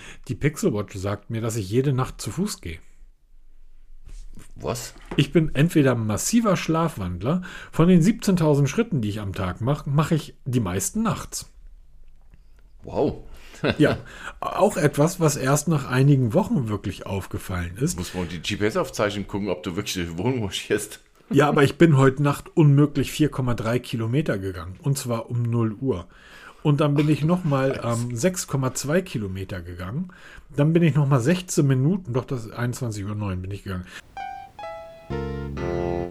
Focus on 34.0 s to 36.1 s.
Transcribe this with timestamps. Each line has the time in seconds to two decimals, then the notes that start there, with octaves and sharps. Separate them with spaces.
34.17 F#5 G5
34.59 E5 G#5
35.10 C#2 F4 A4 A#4
35.57 F2 C3 F3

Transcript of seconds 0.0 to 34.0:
Die Pixel Watch sagt mir, dass ich jede Nacht zu Fuß gehe. Was? Ich bin entweder massiver Schlafwandler. Von den 17.000 Schritten, die ich am Tag mache, mache ich die meisten nachts. Wow. Ja, auch etwas, was erst nach einigen Wochen wirklich aufgefallen ist. Muss man die GPS-Aufzeichnung gucken, ob du wirklich die Wohnung marschierst. Ja, aber ich bin heute Nacht unmöglich 4,3 Kilometer gegangen. Und zwar um 0 Uhr. Und dann bin ich nochmal ähm, 6,2 Kilometer gegangen. Dann bin ich nochmal 16 Minuten, doch das 21.09 Uhr bin ich gegangen.